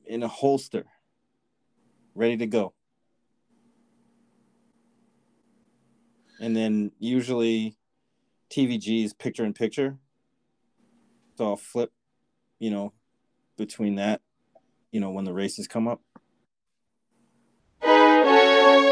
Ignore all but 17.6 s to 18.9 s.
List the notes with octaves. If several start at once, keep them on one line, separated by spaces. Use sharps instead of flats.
D#4 G#4 B4
C#4 F#4 A4 C#5